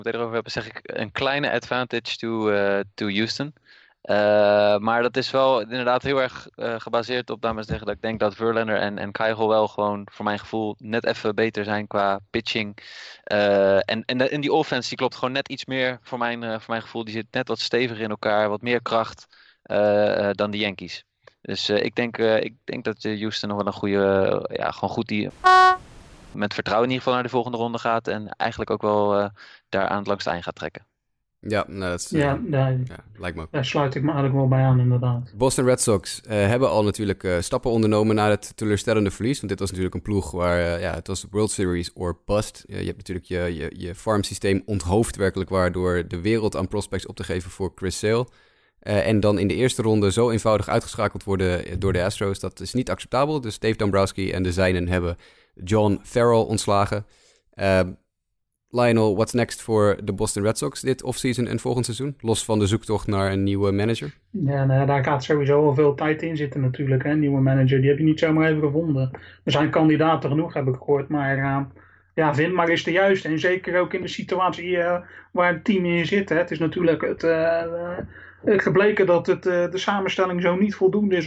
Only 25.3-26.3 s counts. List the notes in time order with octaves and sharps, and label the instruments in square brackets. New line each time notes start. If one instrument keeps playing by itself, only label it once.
[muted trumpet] F#4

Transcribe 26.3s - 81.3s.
met vertrouwen in ieder geval naar de volgende ronde gaat. En eigenlijk ook wel daar aan het langste eind gaat trekken. Ja, nou, dat is, Ja, daar, ja, lijkt me ook. daar sluit ik me eigenlijk wel bij aan, inderdaad. Boston Red Sox eh, hebben al natuurlijk eh, stappen ondernomen na het teleurstellende verlies. Want dit was natuurlijk een ploeg waar eh, ja, het was World Series or bust. Je hebt natuurlijk je, je, je farmsysteem onthoofd werkelijk waar door de wereld aan prospects op te geven voor Chris Sale. En dan in de eerste ronde zo eenvoudig uitgeschakeld worden door de Astros. Dat is niet acceptabel. Dus Dave Dombrowski en de zijnen hebben John Farrell ontslagen. Lionel, what's next voor de Boston Red Sox dit offseason en volgend seizoen? Los van de zoektocht naar een nieuwe manager. Ja, nou, daar gaat sowieso al veel tijd in zitten natuurlijk. Hè. Nieuwe manager, die heb je niet zomaar even gevonden. Er zijn kandidaten genoeg, heb ik gehoord. Maar eh, ja, vind maar eens de juiste. En zeker ook in de situatie eh, waar het team in zit. Hè. Het is natuurlijk het, eh, eh, gebleken dat het, de samenstelling zo niet voldoende is